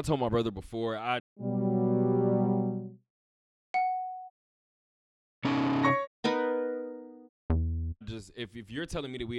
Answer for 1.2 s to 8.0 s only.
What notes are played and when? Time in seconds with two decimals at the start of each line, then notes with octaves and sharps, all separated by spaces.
1.40 B2 F#3 G3
3.74 F#5
5.45 C3 C#4 D#4
5.84 C#5 C#6 A#6
6.24 B3 D#4 A#4 B4
7.50 E2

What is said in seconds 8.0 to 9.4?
just if if you're telling me that we